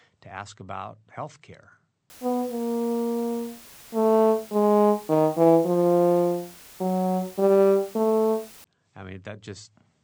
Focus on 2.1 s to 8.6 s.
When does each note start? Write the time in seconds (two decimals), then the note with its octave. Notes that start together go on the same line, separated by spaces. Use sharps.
2.23 B3
2.51 A#3
3.94 A3
4.51 G#3
5.09 D#3
5.37 E3
5.66 F3
6.81 F#3
7.39 G3
7.95 A3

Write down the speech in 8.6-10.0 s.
I mean, that just